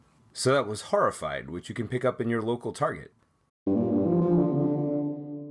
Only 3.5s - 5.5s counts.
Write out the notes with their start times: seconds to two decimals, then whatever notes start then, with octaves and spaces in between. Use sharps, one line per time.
3.66 G2
3.75 A#2
3.91 G2
4.06 F3
4.21 F3
4.37 D3
4.52 C3
4.56 D3
4.78 D3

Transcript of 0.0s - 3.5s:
So that was Horrified, which you can pick up in your local Target.